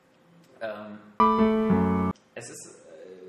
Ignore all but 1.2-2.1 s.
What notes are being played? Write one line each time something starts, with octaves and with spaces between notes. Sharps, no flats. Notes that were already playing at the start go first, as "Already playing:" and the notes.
Already playing: A3 B5 D6
A3
F#2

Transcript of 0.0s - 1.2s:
Ähm,